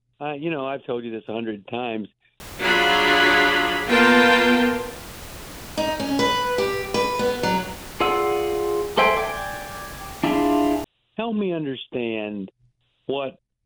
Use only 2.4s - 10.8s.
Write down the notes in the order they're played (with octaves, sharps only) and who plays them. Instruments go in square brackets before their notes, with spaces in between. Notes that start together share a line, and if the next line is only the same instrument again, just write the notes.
[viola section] F#3 D4 F4 G#4 B5
A#3 B3 F4 A#4 G5 A5
[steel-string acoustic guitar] D#4
C#4
B4
G4
B4
B3
F#3
[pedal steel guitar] F4 G#4 D5 F#5 E6
A4 C5 E5 G5 G#5
D5 G5 G#5
D4 E4 F4 G#4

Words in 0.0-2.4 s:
uh, you know, I've told you this a hundred times.